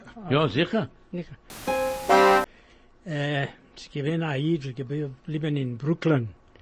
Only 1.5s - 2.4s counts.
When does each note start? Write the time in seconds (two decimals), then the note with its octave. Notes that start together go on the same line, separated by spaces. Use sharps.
1.67 C4 G#5
2.09 G3 C4 D4 F5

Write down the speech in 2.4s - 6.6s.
Äh, ich gewinne Aid, wir geblieben in Brooklyn,